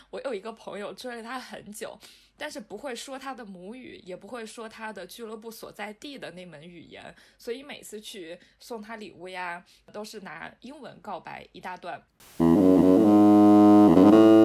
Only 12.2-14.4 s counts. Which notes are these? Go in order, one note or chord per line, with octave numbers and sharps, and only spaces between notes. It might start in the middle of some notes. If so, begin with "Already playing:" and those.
E2
G#2
F#2
E2
F#2
A2
G#2
E2
F#2
G#2
A2